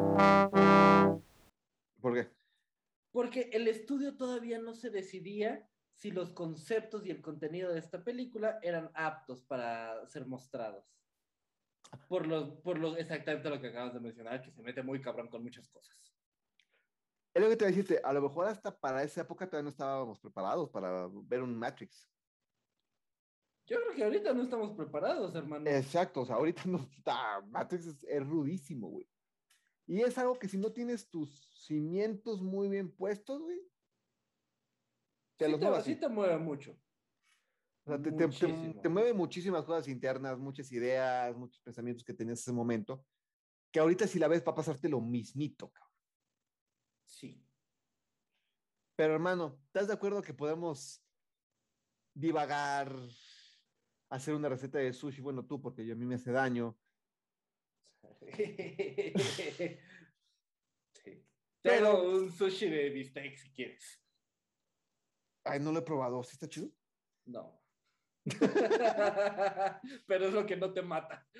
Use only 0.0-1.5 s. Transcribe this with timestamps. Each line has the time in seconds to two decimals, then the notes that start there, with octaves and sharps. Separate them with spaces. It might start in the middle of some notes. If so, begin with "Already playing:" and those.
Already playing: G2 E3
0.17 G3
0.54 G2 E3 G3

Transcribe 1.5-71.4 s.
¿Por qué? Porque el estudio todavía no se decidía si los conceptos y el contenido de esta película eran aptos para ser mostrados. Por lo, por lo exactamente lo que acabas de mencionar, que se mete muy cabrón con muchas cosas. Es lo que te voy a lo mejor hasta para esa época todavía no estábamos preparados para ver un Matrix. Yo creo que ahorita no estamos preparados, hermano. Exacto, o sea, ahorita no está, Matrix es, es rudísimo, güey. Y es algo que si no tienes tus cimientos muy bien puestos, güey, te sí, los te, mueve sí así. te mueve mucho. O sea, te, te mueve muchísimas cosas internas, muchas ideas, muchos pensamientos que tenías en ese momento, que ahorita si la ves va a pasarte lo mismito, cabrón. Sí. Pero hermano, ¿estás de acuerdo que podemos divagar, hacer una receta de sushi? Bueno, tú, porque yo, a mí me hace daño. sí. Pero- un sushi de bistec si quieres. Ay, no lo he probado, ¿sí está chido? No. Pero es lo que no te mata.